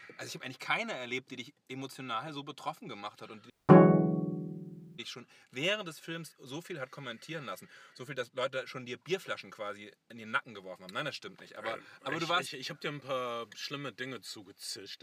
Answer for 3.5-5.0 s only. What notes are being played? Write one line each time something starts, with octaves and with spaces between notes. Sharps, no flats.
D3 E3 F#3 G#3 F#4 C#5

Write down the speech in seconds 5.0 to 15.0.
dich schon während des Films so viel hat kommentieren lassen. So viel, dass Leute schon dir Bierflaschen quasi in den Nacken geworfen haben. Nein, das stimmt nicht. Aber, aber ich, du warst. Ich, ich habe dir ein paar schlimme Dinge zugezischt.